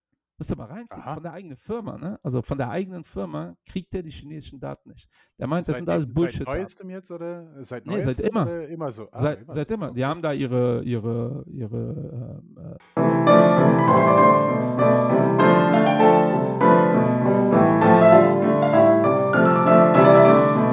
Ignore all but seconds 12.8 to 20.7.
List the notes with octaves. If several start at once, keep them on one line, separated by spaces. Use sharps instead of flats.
C3 E3 A3
D3 F3 A3 D5 D6
C3 E3 A3
B5
A2 E3 G3 C5 C6
C5 C6
D5 D6
D3 A3 C5 C6
B2 A3
B2 A3 D5 D6
C3 E3 G3
D3 F3 A3 C5 C6
D3 A3 F5
G5
D3 F3 A3 A4 A5
C3 G3
D3 F3 A3 B4 B5
B2 A3
B2 G3
A2 E3 A3
A2 F3 A3 A4 A5
E5
D3 G3 F4 F5
D3 A3
F5
A2 G3 E4 E5
C3 G3 D5 D6
C3 F3 A3 F6
E6
D6
D3 F3 A3 E5 E6
C3 E3 G3 E5 E6
D5 D6
E5 E6
D3 A3 D5 D6
B2 A3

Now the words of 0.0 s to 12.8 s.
Müsst ihr mal reinziehen. Aha. Von der eigenen Firma, ne? Also von der eigenen Firma kriegt er die chinesischen Daten nicht. Der meint, das Seit, sind alles seit Bullshit. neuestem jetzt oder seit Nee, seit immer. Immer so. Ah, Seit, seit immer. Die haben da ihre, ihre, ihre ähm,